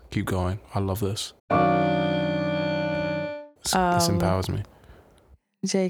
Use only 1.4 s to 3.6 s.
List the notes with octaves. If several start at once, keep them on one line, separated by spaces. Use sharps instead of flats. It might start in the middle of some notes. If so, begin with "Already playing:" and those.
F#2 D#3 D4 F5 C#6 D6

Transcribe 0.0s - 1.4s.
keep going. I love this.